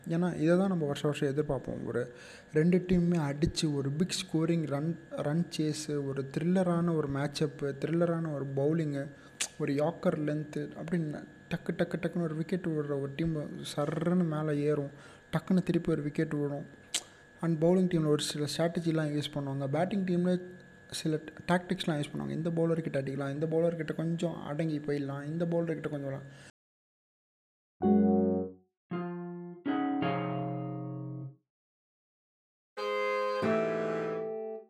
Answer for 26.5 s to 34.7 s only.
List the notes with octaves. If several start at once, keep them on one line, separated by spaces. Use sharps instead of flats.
F#2 G#3 F#4 F#5
F3 F4
C#4 D#4 G#4 D#5 F#5
C3 F3 D#4 G#4 C#5 F5
G#3 G#4 C5
G#2 B2 E3 A3 G4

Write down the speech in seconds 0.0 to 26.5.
ஏன்னா இதை தான் நம்ம வருஷம் வருஷம் எதிர்பார்ப்போம். ஒரு ரெண்டு டீமுமே அடித்து ஒரு big scoring run run chase ஒரு த்ரில்லரான ஒரு மேட்சப்பு த்ரில்லரான ஒரு பவுலிங்கு ஒரு யாக்கர் லென்த்து அப்படின்னு டக்கு டக்கு டக்குன்னு ஒரு விக்கெட் விடுற ஒரு டீம் சர்றன்னு மேலே ஏறும். டக்குன்னு திருப்பி ஒரு விக்கெட் விடும். அண்ட் பவுலிங் டீமில் ஒரு சில ஸ்ட்ராட்டஜிலாம் யூஸ் பண்ணுவாங்க. பேட்டிங் டீமில் சில டாக்டிக்ஸ்லாம் யூஸ் பண்ணுவாங்க. இந்த பவுலர்கிட்ட அடிக்கலாம் இந்த பவுலர்கிட்ட கொஞ்சம் அடங்கி போயிடலாம் இந்த பவுலர்கிட்ட கொஞ்சம் வரலாம்